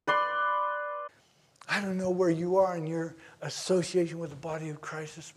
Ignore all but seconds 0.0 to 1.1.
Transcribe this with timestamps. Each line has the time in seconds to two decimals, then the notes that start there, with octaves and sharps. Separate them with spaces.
0.07 B4 D5 C6